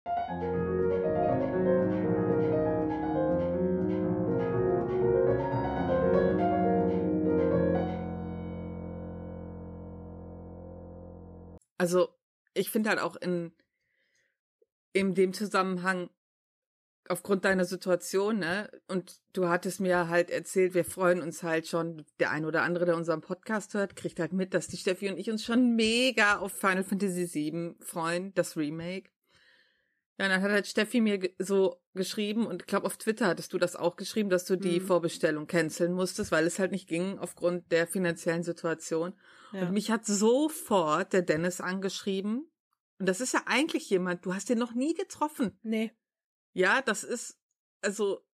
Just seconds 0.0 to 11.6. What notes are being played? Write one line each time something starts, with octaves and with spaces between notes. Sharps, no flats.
F5
F#5
F2 G#5
A#4
F1 G#4
F#4
F#2 A#4
C#5
G#1 D#5
F5
D#5
C3 C#5
C#5
F#3 F#4
C5
G#2
F#4
A#1 A#4
G#4
C#3 A#4
C#2 D#5
G#5
D#3
G#5
D#2 F#5
C5
F2
F#3
G#2
A#1
C3 A#4
G#4
C#2 F#4
F4
A#2 F#4
F#4
C2 A#4
C5
C#3 C#5
A#5
C#2 A#5
F#5
F2 F#5
C5
F#3 A#4
C#5
G#2
F5
F#3 C#5
A#4
F2
D#3
F2 A#4
C5
F1 C#5
F#5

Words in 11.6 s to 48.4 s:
also, ich finde halt auch in, in dem Zusammenhang, aufgrund deiner Situation, ne, und du hattest mir halt erzählt, wir freuen uns halt schon, der ein oder andere, der unseren Podcast hört, kriegt halt mit, dass die Steffi und ich uns schon mega auf Final Fantasy VII freuen, das Remake. Ja, dann hat halt Steffi mir so geschrieben und ich glaube auf Twitter hattest du das auch geschrieben, dass du die mhm. Vorbestellung canceln musstest, weil es halt nicht ging aufgrund der finanziellen Situation. Ja. Und mich hat sofort der Dennis angeschrieben. Und das ist ja eigentlich jemand, du hast den noch nie getroffen. Nee. Ja, das ist also